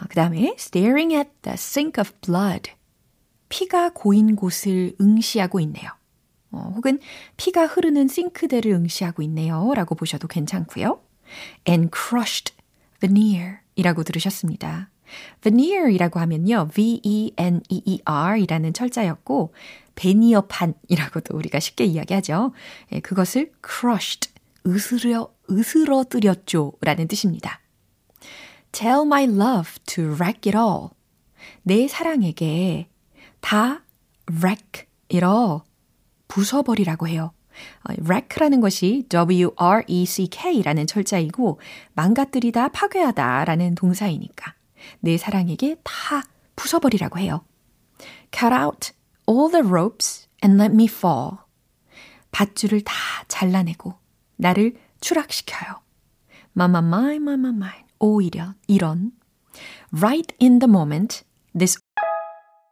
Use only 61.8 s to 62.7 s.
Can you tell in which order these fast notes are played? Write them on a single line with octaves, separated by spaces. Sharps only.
G#5 D#6 E5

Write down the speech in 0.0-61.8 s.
그 다음에, staring at the sink of blood. 피가 고인 곳을 응시하고 있네요. 어, 혹은 피가 흐르는 싱크대를 응시하고 있네요. 라고 보셔도 괜찮고요. and crushed veneer 이라고 들으셨습니다. Veneer 이라고 하면요. V-E-N-E-E-R 이라는 철자였고, 베니어판이라고도 우리가 쉽게 이야기하죠. 예, 그것을 crushed, 으스러, 으스러뜨렸죠. 라는 뜻입니다. Tell my love to wreck it all. 내 사랑에게 다 wreck it all. 부숴버리라고 해요. 어, wreck라는 것이 W-R-E-C-K라는 철자이고 망가뜨리다, 파괴하다 라는 동사이니까 내 사랑에게 다 부숴버리라고 해요. Cut out all the ropes and let me fall. 밧줄을 다 잘라내고 나를 추락시켜요. Mama mine, mama mine. 오 이런, 이런. Right in the moment, this